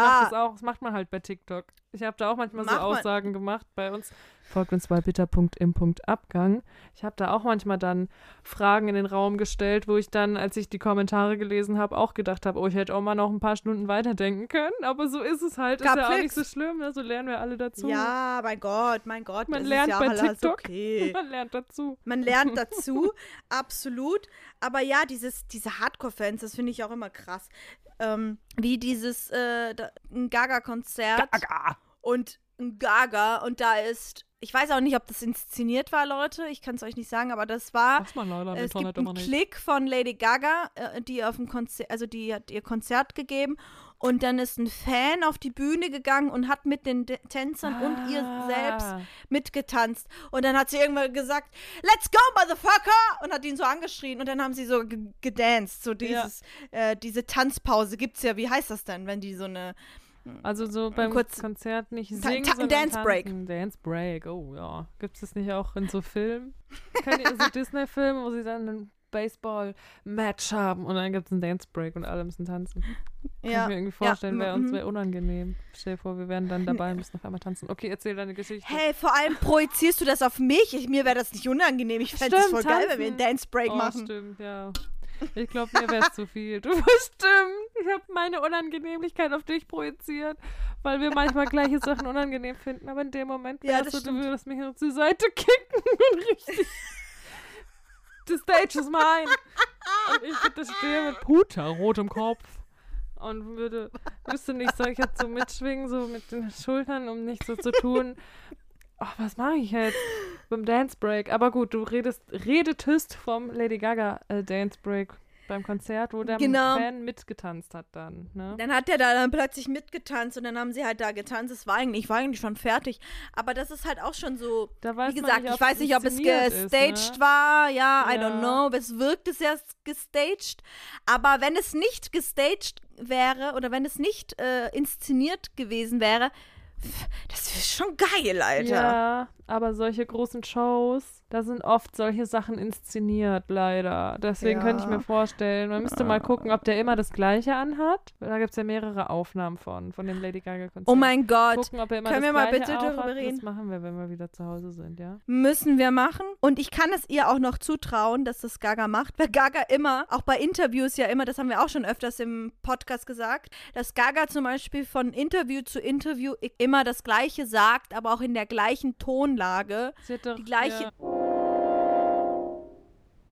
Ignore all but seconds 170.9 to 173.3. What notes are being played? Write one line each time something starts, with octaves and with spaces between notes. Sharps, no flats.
G2 C#3 C4 D#4 F4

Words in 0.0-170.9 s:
mach das auch, das macht man halt bei TikTok. Ich habe da auch manchmal so Macht man- Aussagen gemacht bei uns. Folgt uns bei bitter.im.abgang. Ich habe da auch manchmal dann Fragen in den Raum gestellt, wo ich dann, als ich die Kommentare gelesen habe, auch gedacht habe, oh, ich hätte auch mal noch ein paar Stunden weiterdenken können. Aber so ist es halt. Ist Gab ja auch nix. nicht so schlimm, ne? So lernen wir alle dazu. Ja, mein Gott, mein Gott. Man das lernt ist ja bei TikTok. Okay. Man lernt dazu. Man lernt dazu, absolut. Aber ja, dieses, diese Hardcore-Fans, das finde ich auch immer krass. Ähm, wie dieses äh, da- ein Gaga-Konzert Gaga. und ein Gaga und da ist, ich weiß auch nicht, ob das inszeniert war, Leute, ich kann es euch nicht sagen, aber das war, Was man leider im es Internet gibt immer einen nicht. Klick von Lady Gaga, äh, die auf dem Konzert, also die hat ihr Konzert gegeben und dann ist ein Fan auf die Bühne gegangen und hat mit den Tänzern und ihr Ah. selbst mitgetanzt. Und dann hat sie irgendwann gesagt, let's go, motherfucker! Und hat ihn so angeschrien. Und dann haben sie so ge- gedanced. So dieses, äh, diese Tanzpause gibt's ja. Wie heißt das denn, wenn die so eine. Also so beim kurz- Konzert nicht Ta- singen, ta- sondern Dance Break. tanzen. Dance Break, oh ja. Gibt es das nicht auch in so Filmen? Ihr so Disney-Filme, wo sie dann Baseball-Match haben und dann gibt es einen Dance-Break und alle müssen tanzen. Kann Ja. ich mir irgendwie vorstellen, Ja, wäre uns mhm. wäre unangenehm. Stell dir vor, wir wären dann dabei und müssen auf einmal tanzen. Okay, erzähl deine Geschichte. Hey, vor allem projizierst du das auf mich. Ich, mir wäre das nicht unangenehm. Ich fände es voll geil, wenn wir einen tanzen. Dance Break oh, machen. stimmt, ja. Ich glaube, mir wäre es zu viel. Du stimmt. Ich habe meine Unangenehmlichkeit auf dich projiziert, weil wir manchmal gleiche Sachen unangenehm finden. Aber in dem Moment Ja, das du, du würdest mich noch zur Seite kicken und richtig. The stage is mine. Und ich würde stehen mit Puterrot im Kopf. Und würde, wüsste nicht, soll ich jetzt so mitschwingen, so mit den Schultern, um nicht so zu tun. Ach, was mache ich jetzt beim Dance Break? Aber gut, du redest, redetest vom Lady Gaga äh, Dance Break beim Konzert, wo der Genau. Fan mitgetanzt hat dann, ne? Dann hat er da dann plötzlich mitgetanzt und dann haben sie halt da getanzt. Es war eigentlich, ich war eigentlich schon fertig. Aber das ist halt auch schon so. Wie gesagt, nicht, ich weiß nicht, ob es inszeniert ist, gestaged ne? war. Ja, I Ja. don't know. Es wirkte sehr gestaged. Aber wenn es nicht gestaged wäre oder wenn es nicht äh, inszeniert gewesen wäre, das wäre schon geil, Alter. Ja, aber solche großen Shows, da sind oft solche Sachen inszeniert, leider. Deswegen Ja. könnte ich mir vorstellen, man müsste mal gucken, ob der immer das Gleiche anhat. Da gibt es ja mehrere Aufnahmen von, von dem Lady Gaga-Konzert. Oh mein Gott. Gucken, ob er immer Können das wir mal bitte darüber reden? Das machen wir, wenn wir wieder zu Hause sind, ja? Müssen wir machen. Und ich kann es ihr auch noch zutrauen, dass das Gaga macht, weil Gaga immer, auch bei Interviews ja immer, das haben wir auch schon öfters im Podcast gesagt, dass Gaga zum Beispiel von Interview zu Interview immer das Gleiche sagt, aber auch in der gleichen Tonlage, doch, die gleiche, ja.